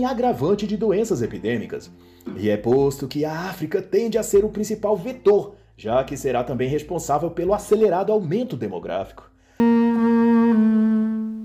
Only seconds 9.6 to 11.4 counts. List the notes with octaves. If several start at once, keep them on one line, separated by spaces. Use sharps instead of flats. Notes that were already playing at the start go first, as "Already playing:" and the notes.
Already playing: A#3
A#3
A3